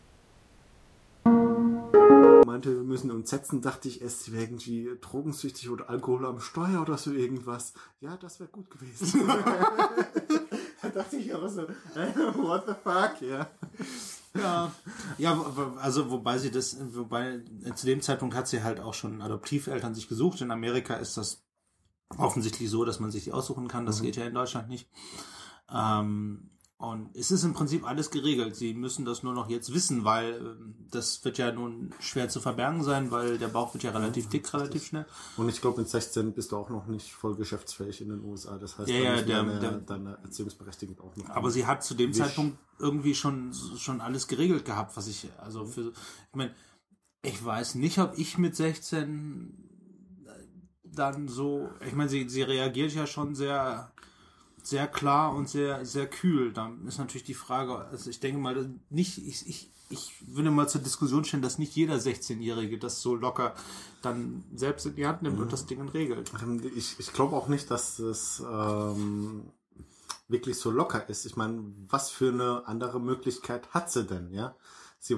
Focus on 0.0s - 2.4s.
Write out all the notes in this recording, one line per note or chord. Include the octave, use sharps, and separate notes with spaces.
A#3
G#4
C#4
A#4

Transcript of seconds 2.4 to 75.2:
meinte, wir müssen uns setzen, dachte ich erst, sie wäre irgendwie drogensüchtig oder Alkohol am Steuer oder so irgendwas. Ja, das wäre gut gewesen. da dachte ich aber so, äh, what the fuck, ja. Ja, ja, also wobei sie das, wobei äh, zu dem Zeitpunkt hat sie halt auch schon Adoptiveltern sich gesucht. In Amerika ist das offensichtlich so, dass man sich die aussuchen kann. Das geht ja in Deutschland nicht. Ähm, und es ist im Prinzip alles geregelt. Sie müssen das nur noch jetzt wissen, weil ähm, das wird ja nun schwer zu verbergen sein, weil der Bauch wird ja relativ dick, relativ schnell. Und ich glaube, mit 16 bist du auch noch nicht voll geschäftsfähig in den USA. Das heißt, Ja, ja, der- deine, der- deine Erziehungsberechtigung auch noch. Aber sie hat zu dem. Zeitpunkt irgendwie schon schon alles geregelt gehabt, was ich also für ich meine, ich weiß nicht, ob ich mit 16 dann so, ich meine, sie sie reagiert ja schon sehr sehr klar und sehr sehr kühl. Dann ist natürlich die Frage, also ich denke mal nicht ich ich ich würde mal zur Diskussion stellen, dass nicht jeder 16-Jährige das so locker dann selbst in die Hand nimmt und das Ding regelt. Ich, ich glaube auch nicht, dass es ähm, wirklich so locker ist. Ich meine, was für eine andere Möglichkeit hat sie denn, ja? Sie